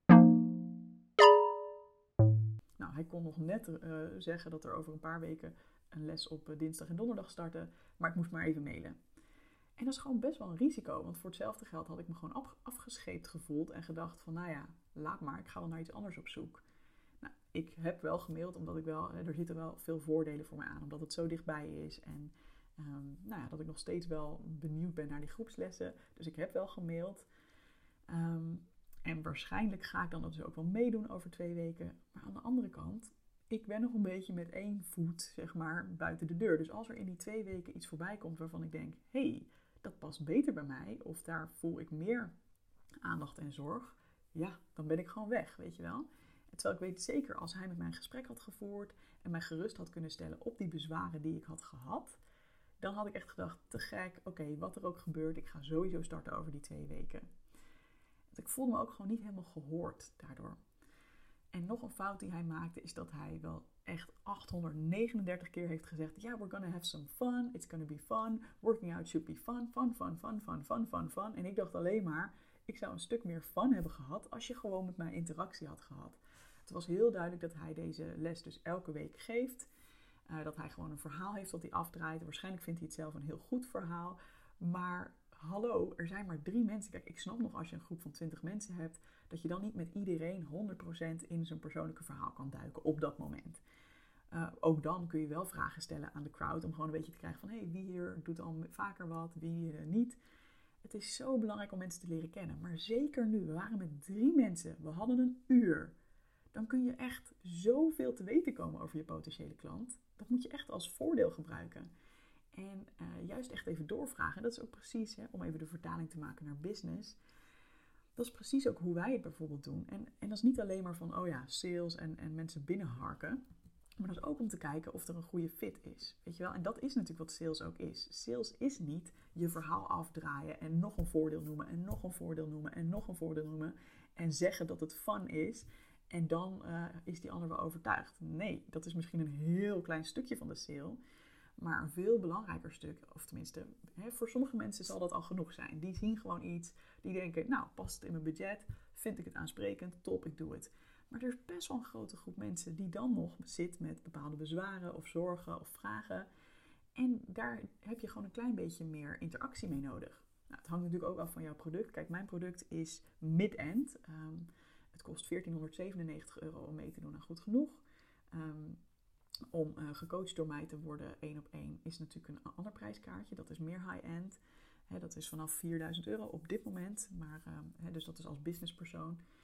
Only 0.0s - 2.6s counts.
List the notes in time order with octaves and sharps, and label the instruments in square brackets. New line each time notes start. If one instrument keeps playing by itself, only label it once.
[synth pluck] F3 A#3 D#4
G#4 D5 A#5 B5
A2